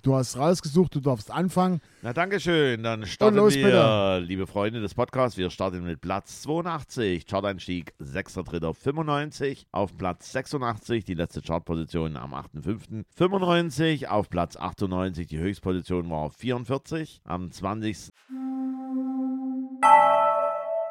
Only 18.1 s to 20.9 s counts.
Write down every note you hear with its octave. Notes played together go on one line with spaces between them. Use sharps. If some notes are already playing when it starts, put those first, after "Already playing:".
C4
D5 E5 G#5 A5 C#6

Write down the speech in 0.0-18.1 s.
Du hast rausgesucht, du darfst anfangen. Na, danke schön. Dann starten los, wir, bitte. liebe Freunde des Podcasts, wir starten mit Platz 82. Charteinstieg 6.3.95. Auf Platz 86 die letzte Chartposition am 8.5.95. Auf Platz 98 die Höchstposition war auf 44. Am 20.